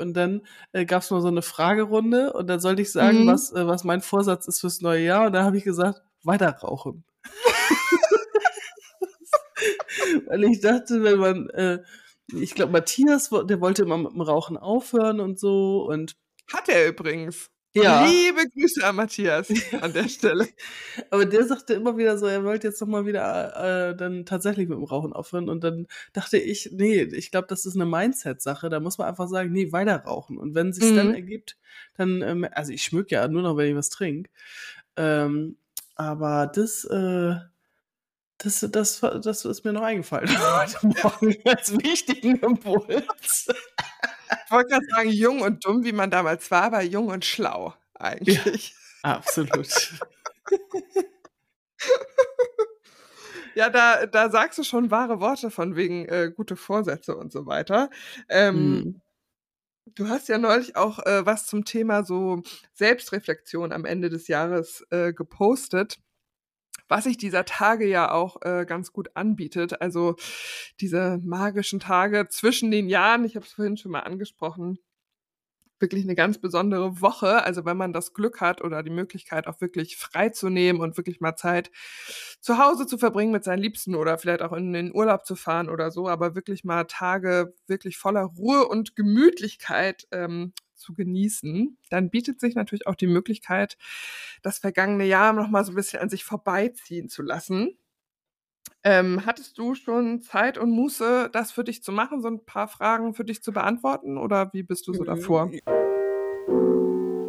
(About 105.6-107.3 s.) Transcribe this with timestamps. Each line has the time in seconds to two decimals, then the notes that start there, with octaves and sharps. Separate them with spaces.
105.67 G4 A#4 C5 D#5
106.47 F#3 B3 C4 A4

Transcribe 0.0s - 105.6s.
Und dann äh, gab es mal so eine Fragerunde und dann sollte ich sagen, Mhm. was, äh, was mein Vorsatz ist fürs neue Jahr. Und da habe ich gesagt, weiter rauchen. Weil ich dachte, wenn man, äh, ich glaube, Matthias, der wollte immer mit dem Rauchen aufhören und so. Und Hat er übrigens. ja, Liebe Grüße an Matthias an der Stelle. aber der sagte immer wieder so, er wollte jetzt noch mal wieder äh, dann tatsächlich mit dem Rauchen aufhören. Und dann dachte ich, nee, ich glaube, das ist eine Mindset-Sache. Da muss man einfach sagen, nee, weiter rauchen. Und wenn sich's Mhm. dann ergibt, dann, ähm, also ich schmück ja nur noch, wenn ich was trinke. Ähm, aber das, äh, das, das, das ist mir noch eingefallen heute Morgen als wichtigen Impuls. Ich wollte gerade sagen, jung und dumm, wie man damals war, aber jung und schlau eigentlich. Absolut. Ja, da, da sagst du schon wahre Worte von wegen äh, gute Vorsätze und so weiter. Ähm, Mhm. Du hast ja neulich auch äh, was zum Thema so Selbstreflexion am Ende des Jahres äh, gepostet, was sich dieser Tage ja auch äh, ganz gut anbietet. Also diese magischen Tage zwischen den Jahren, ich habe es vorhin schon mal angesprochen, wirklich eine ganz besondere Woche. Also wenn man das Glück hat oder die Möglichkeit auch wirklich frei zu nehmen und wirklich mal Zeit zu Hause zu verbringen mit seinen Liebsten oder vielleicht auch in den Urlaub zu fahren oder so, aber wirklich mal Tage wirklich voller Ruhe und Gemütlichkeit ähm, zu genießen, dann bietet sich natürlich auch die Möglichkeit, das vergangene Jahr noch mal so ein bisschen an sich vorbeiziehen zu lassen. Ähm, hattest du schon Zeit und Muße, das für dich zu machen, so ein paar Fragen für dich zu beantworten oder wie bist du so davor?